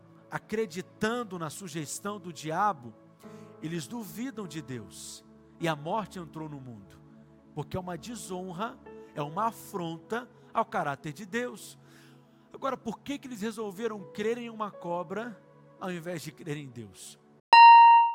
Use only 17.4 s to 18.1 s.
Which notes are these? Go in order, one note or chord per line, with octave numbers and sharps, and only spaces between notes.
A#5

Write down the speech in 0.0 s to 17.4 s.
acreditando na sugestão do diabo, eles duvidam de Deus e a morte entrou no mundo, porque é uma desonra, é uma afronta ao caráter de Deus. Agora, por que, que eles resolveram crer em uma cobra ao invés de crer em Deus?